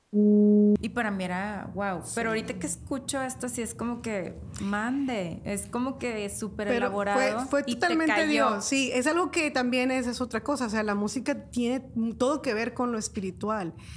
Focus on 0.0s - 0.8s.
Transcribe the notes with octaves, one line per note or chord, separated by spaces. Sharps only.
G#3